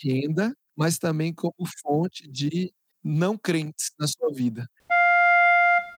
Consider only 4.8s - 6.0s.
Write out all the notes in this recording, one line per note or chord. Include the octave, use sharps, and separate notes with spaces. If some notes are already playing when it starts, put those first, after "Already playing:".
F5